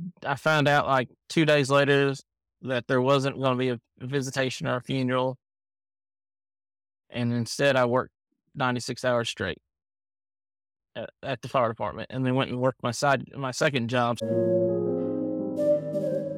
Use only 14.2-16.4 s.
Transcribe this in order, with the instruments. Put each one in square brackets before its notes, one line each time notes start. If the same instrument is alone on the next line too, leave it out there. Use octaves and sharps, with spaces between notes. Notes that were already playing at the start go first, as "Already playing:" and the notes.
Already playing: [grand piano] A2 A#3 [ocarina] C#5
[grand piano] F3
A#3
G#4
C4
D#4
C4
G3
[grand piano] D#3 [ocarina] D5
[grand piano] D#3
[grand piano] G3 [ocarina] D5
[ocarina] C#5
C5
[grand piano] G3 [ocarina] C#5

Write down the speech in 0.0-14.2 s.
I found out like two days later that there wasn't going to be a visitation or a funeral, and instead I worked ninety six hours straight at, at the fire department, and then went and worked my side my second job.